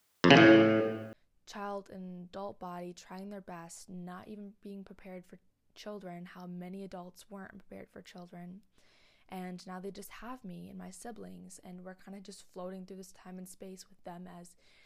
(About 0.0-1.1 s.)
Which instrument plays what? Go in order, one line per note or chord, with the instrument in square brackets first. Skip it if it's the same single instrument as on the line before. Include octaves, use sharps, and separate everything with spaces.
[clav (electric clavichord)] F2
C#3
A2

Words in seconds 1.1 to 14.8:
child and adult body trying their best, not even being prepared for children, how many adults weren't prepared for children. And now they just have me and my siblings, and we're kind of just floating through this time and space with them as